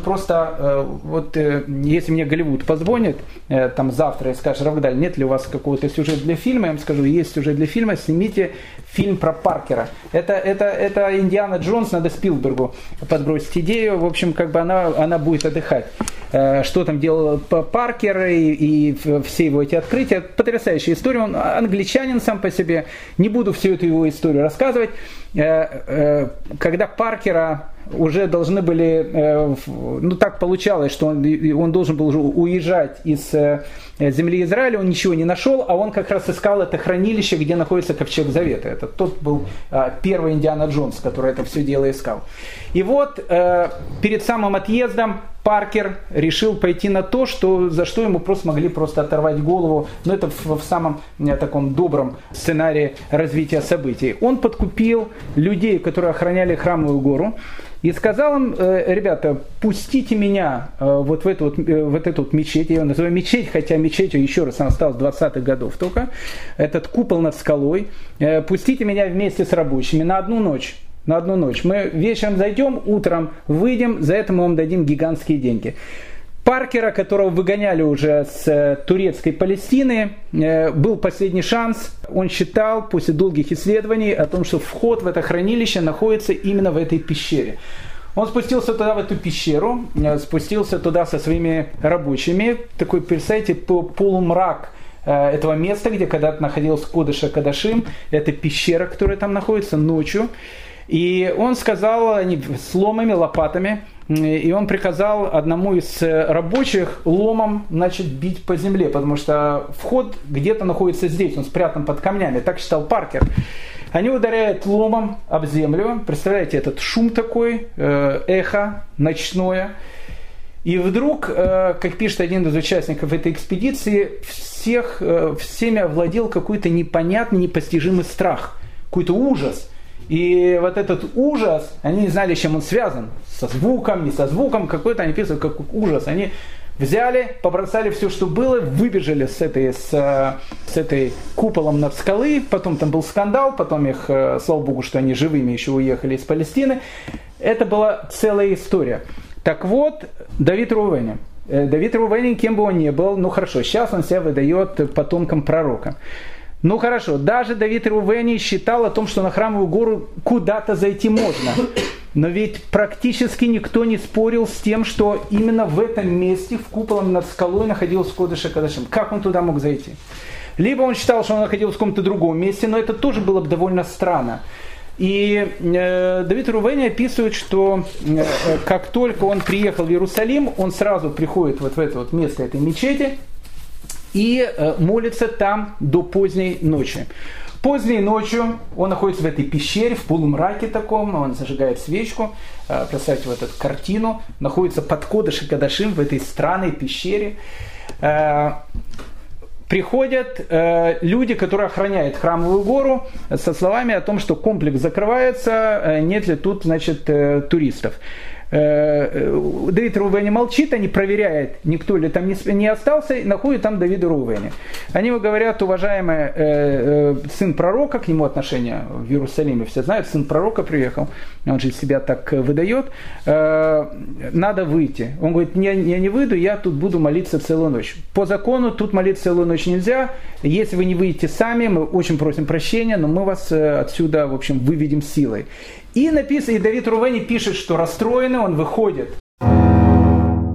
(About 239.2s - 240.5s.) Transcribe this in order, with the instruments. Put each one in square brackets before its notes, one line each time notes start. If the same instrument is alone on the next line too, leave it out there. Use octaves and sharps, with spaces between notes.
[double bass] E2 G#2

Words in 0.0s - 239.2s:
просто, э, вот э, если мне Голливуд позвонит э, там завтра и скажет, Равгдаль, нет ли у вас какого-то сюжета для фильма, я им скажу, есть сюжет для фильма, снимите фильм про Паркера. Это, это, это Индиана Джонс, надо Спилбергу подбросить идею, в общем, как бы она, она будет отдыхать. Что там делал Паркер и, и все его эти открытия. Потрясающая история. Он англичанин сам по себе. Не буду всю эту его историю рассказывать. Когда Паркера уже должны были, э, ну так получалось, что он, он должен был уезжать из э, земли Израиля, он ничего не нашел, а он как раз искал это хранилище, где находится ковчег Завета. Это тот был э, первый Индиана Джонс, который это все дело искал. И вот перед самым отъездом Паркер решил пойти на то, что, за что ему просто могли просто оторвать голову. Но это в, в самом не, таком добром сценарии развития событий. Он подкупил людей, которые охраняли храмовую гору, и сказал им, э, ребята, пустите меня э, вот в эту вот, э, вот эту вот мечеть, я ее называю мечеть, хотя мечетью, еще раз, она стала 20-х годов только, этот купол над скалой, пустите меня вместе с рабочими на одну ночь на одну ночь. Мы вечером зайдем, утром выйдем, за это мы вам дадим гигантские деньги. Паркера, которого выгоняли уже с э, турецкой Палестины, э, был последний шанс. Он считал после долгих исследований о том, что вход в это хранилище находится именно в этой пещере. Он спустился туда, в эту пещеру, э, спустился туда со своими рабочими. Такой, представьте, полумрак этого места, где когда-то находился Кодыша Кадашим. Это пещера, которая там находится ночью. И он сказал они, сломами, лопатами, и он приказал одному из рабочих ломом значит, бить по земле, потому что вход где-то находится здесь, он спрятан под камнями, так считал Паркер. Они ударяют ломом об землю, представляете, этот шум такой, э, эхо ночное. И вдруг, э, как пишет один из участников этой экспедиции, всех, э, всеми овладел какой-то непонятный, непостижимый страх, какой-то ужас– и вот этот ужас, они не знали, с чем он связан. Со звуком, не со звуком, какой-то они писают как ужас. Они взяли, побросали все, что было, выбежали с этой, с, с этой куполом над скалы, потом там был скандал, потом их, э, слава богу, что они живыми еще уехали из Палестины. Это была целая история. Так вот, Давид Рувени. Э, Давид Рувени, кем бы он ни был, ну хорошо, сейчас он себя выдает потомком пророка. Ну хорошо, даже Давид Рувени считал о том, что на храмовую гору куда-то зайти можно. Но ведь практически никто не спорил с тем, что именно в этом месте, в куполом над скалой, находился Кодыша Кадашим. Как он туда мог зайти? Либо он считал, что он находился в каком-то другом месте, но это тоже было бы довольно странно. И э, Давид Рувени описывает, что э, как только он приехал в Иерусалим, он сразу приходит вот в это вот место этой мечети, и э, молится там до поздней ночи. Поздней ночью он находится в этой пещере, в полумраке таком, он зажигает свечку, э, представьте вот эту картину, находится под Кодыш и Кадашим в этой странной пещере. Э, приходят люди, которые охраняют храмовую гору, со словами о том, что комплекс закрывается, нет ли тут, значит, туристов. Э, э, Давид Рувени молчит, они проверяют, никто ли там не остался, и находят там Давида Рувени. Они ему говорят, уважаемый э, сын пророка, к нему отношения в Иерусалиме все знают, сын пророка приехал, он же себя так выдает, надо выйти. Он говорит, я, я не выйду, я тут буду молиться целую ночь. По закону тут молиться целую ночь нельзя, если вы не выйдете сами, мы очень просим прощения, но мы вас отсюда, в общем, выведем силой. И написано, и Давид Рувени пишет, что расстроенный, он выходит